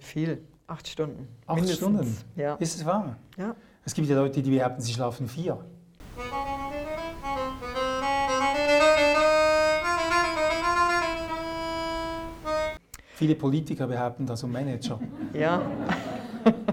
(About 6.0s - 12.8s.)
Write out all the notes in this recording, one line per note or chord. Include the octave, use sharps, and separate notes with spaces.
B3
C#4
C#4
C#4
D4
D#4
E4
C#4
C4
B3
C4
C#4
C4
C#4
D4
D4
D#4
D4
D#4
F4
E4
F4
E4
D#4
E4
F4
F4
F4
E4
E4
E4
D#4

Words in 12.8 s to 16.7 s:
Viele Politiker behaupten das und Manager. Ja.